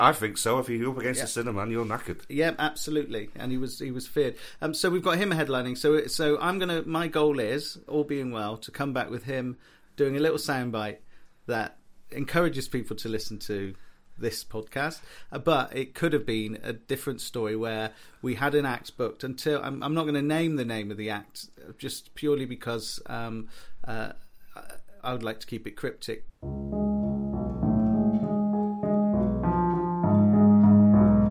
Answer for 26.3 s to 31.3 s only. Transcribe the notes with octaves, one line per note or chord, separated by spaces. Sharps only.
C#2
G#3
C#2
B1
A2
G#3
G#3
G#4
G#3
B1
F3
F3
G#2
G#3
G#2
B1